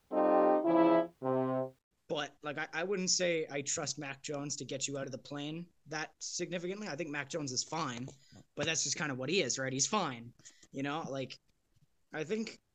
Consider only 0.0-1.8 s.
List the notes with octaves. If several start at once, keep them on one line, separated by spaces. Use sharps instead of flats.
G3 C4 D#4 F4 G4 A4
E2 C#3 F3 E4
C3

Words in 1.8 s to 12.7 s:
but like I, I wouldn't say I trust Mac Jones to get you out of the plane that significantly. I think Mac Jones is fine, but that's just kind of what he is, right? He's fine. You know, like I think